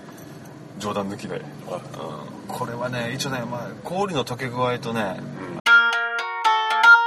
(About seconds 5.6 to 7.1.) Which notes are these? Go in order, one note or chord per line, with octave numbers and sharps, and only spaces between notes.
A#3 A#4
A#3
F#4
F#4 A4
A#3
A#4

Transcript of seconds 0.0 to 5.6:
冗談抜きで、うん、これはね一応ね、まあ、氷の溶け具合とねうん。